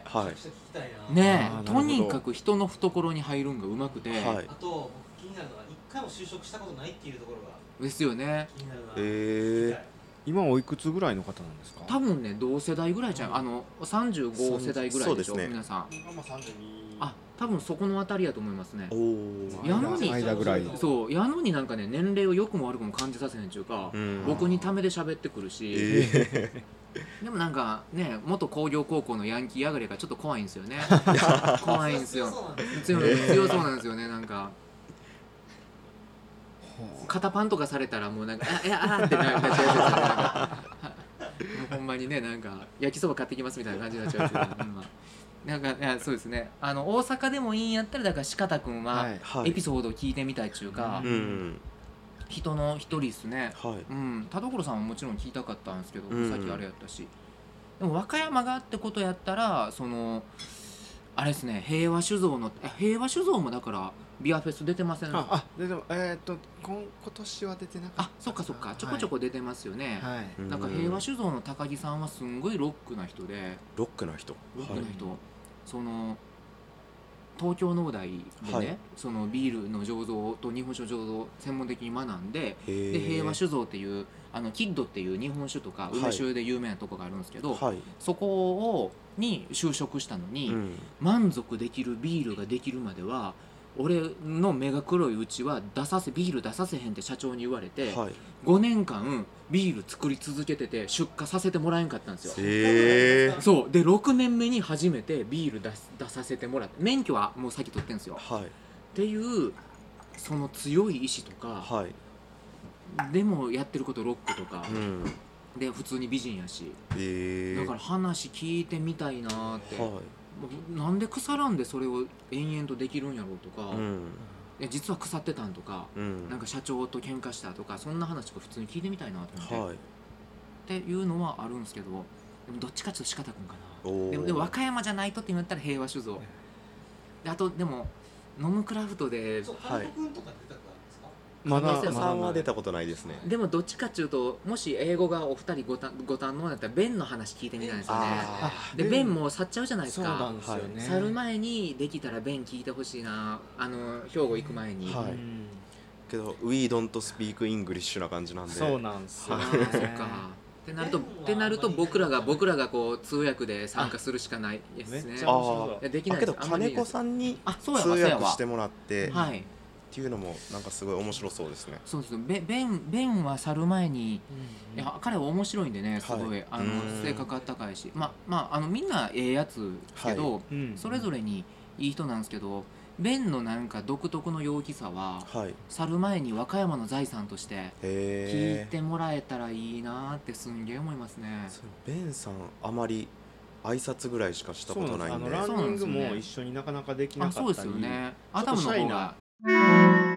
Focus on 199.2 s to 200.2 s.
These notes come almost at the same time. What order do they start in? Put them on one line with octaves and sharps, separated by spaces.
A3 F#4 E4 G3 F3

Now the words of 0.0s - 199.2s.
はい。ねえとにかく人の懐に入るんがうまくて、はい。あと僕気になるのが一回も就職したことないっていうところがですよね。気になるな。えー、今おいくつぐらいの方なんですか？多分ね同世代ぐらいじゃん。あの35世代ぐらいでしょそうね。皆さん。今32あ多分そこのあたりやと思いますね。おおやのに間ぐらい。そうやのになんかね年齢を良くも悪くも感じさせへんっていうか、うん。僕にためで喋ってくるし、えでもなんかね元工業高校のヤンキー上がりがちょっと怖いんですよね。怖いんですよ。そうなんです強い強そうなんですよねなんか肩パンとかされたらもうなんか「あいやあー」ってなっちゃうほんまにねなんか焼きそば買ってきますみたいな感じになっちゃうやつんまなんかいやそうですね。あの大阪でもいいんやったらだから四方君は、はい。はい。エピソードを聞いてみたいっていうか、ー、うん。人の一人ですね。はい。うん。田所さんももちろん聞いたかったんですけど、うん。さっきあれやったし。でも和歌山がってことやったらそのあれですね平和酒造のえ平和酒造もだからビアフェス出てませんああででもえーっと今今年は出てなかったあそっかそっかちょこちょこ出てますよね、はい、なんか平和酒造の高木さんはすんごいロックな人で。ロックな人。ロックな人、その東京農大でね、はい。そのビールの醸造と日本酒醸造を専門的に学んでへで平和酒酒造っていうあのキッドっていう日本酒とかはい。梅酒で有名なとこがあるんですけど、はい、そこをに就職したのに、うん、満足できるビールができるまでは俺の目が黒いうちは出させビール出させへんって社長に言われて、はい。5年間ビール作り続けてて出荷させてもらえんかったんですよ。へえそう。で6年目に初めてビール出す出させてもらって免許はもう先取ってんですよ。はい。っていうその強い意志とかはいでもやってることロックとかうん。で普通に美人やし。へえ。だから話聞いてみたいなーって。はもうなんで腐らんでそれを延々とできるんやろうとか、いうん。いや実は腐ってたんとか、うん。なんか社長と喧嘩したとかそんな話とか普通に聞いてみたいなと思って、はい。っていうのはあるんですけどでもどっちかっていうと仕方くんかな。でもでも和歌山じゃないとって言ったら平和酒造。であとでも飲むクラフトでそうはいまだ可能性さんは出たたことないですね。でもどっちかっていうともし英語がお二人ごたご堪能だったらベンの話聞いてみたいんですよね。あでベンも去っちゃうじゃないですそうなかんですよね。去る前にできたらベン聞いてほしいな。あの兵庫行く前に、はい。うん。けど「We don't speak English」な感じなんで。そうなんですよあねーそっか。ってなるとってなると僕らが僕らがこう通訳で参加するしかないですね。めっちゃ面白いやできあけどないです。あんまり金子さんにあそうや通わ。そうやわ訳してもらってっはいていうのもなんかすごい面白そうですね。そうですベベンベンは去る前にいや彼は面白いんでねすごい、はいあのうん。性格あったかいし。まあまああのみんなええやつけど、うん。それぞれにいい人なんですけどベンのなんか独特の陽気さははい。去る前に和歌山の財産として聞いてもらえたらいいなってすんげえ思いますね。ベンさんあまり挨拶ぐらいしかしたことないんで。そうなんです。あのランニングそうなんですよね。も一緒になかなかできなかったり。あそうですよね。アダムの方が。